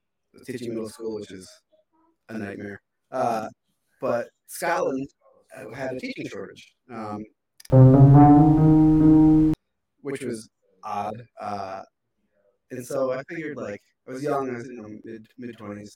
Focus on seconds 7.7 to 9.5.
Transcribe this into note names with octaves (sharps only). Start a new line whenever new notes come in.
C3
C#3
D3
D#3
D#3
D#3